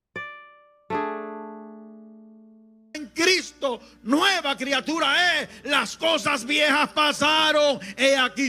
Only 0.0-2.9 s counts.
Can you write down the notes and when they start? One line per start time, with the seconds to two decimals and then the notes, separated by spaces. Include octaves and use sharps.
0.16 D5
0.90 A3 D4 G#4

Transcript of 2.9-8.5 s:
en Cristo, nueva criatura es. Las cosas viejas pasaron. He aquí